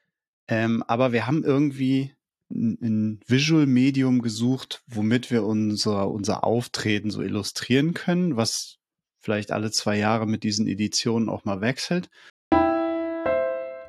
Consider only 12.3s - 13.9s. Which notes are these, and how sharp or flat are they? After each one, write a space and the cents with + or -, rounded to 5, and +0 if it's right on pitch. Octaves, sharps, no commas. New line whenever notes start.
E4 +0 G5 +0
C5 +0 E5 +0